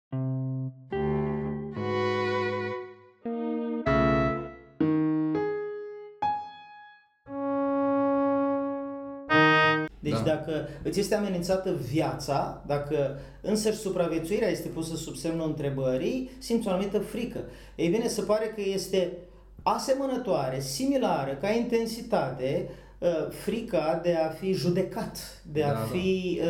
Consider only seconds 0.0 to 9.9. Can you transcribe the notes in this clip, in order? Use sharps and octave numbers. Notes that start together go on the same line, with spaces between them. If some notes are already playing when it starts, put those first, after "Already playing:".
C3
D2 G4
G#2 F#4 B4
A#3 D#4
B1 C#3 A3 B3 F4 E5
D#3
G#4
G#5
C#4
D#3 D#4